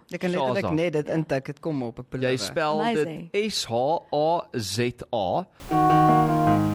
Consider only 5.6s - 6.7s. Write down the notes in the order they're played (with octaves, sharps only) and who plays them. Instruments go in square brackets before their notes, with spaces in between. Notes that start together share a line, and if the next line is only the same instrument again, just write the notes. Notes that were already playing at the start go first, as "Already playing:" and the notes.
[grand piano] D#3 [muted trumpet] F#4
[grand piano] D#3
A#3
[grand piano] D#3 [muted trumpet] F4
[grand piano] G#2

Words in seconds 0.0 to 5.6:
Ek kan letterlik net dit intik, dit kom op, ek beloof. Jy spel Amazing. dit S H A Z A